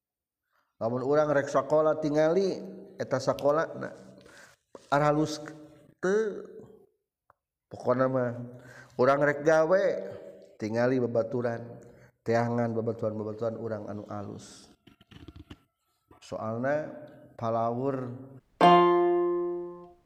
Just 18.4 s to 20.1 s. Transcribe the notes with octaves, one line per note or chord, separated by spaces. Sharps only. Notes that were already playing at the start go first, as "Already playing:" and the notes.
F3 F4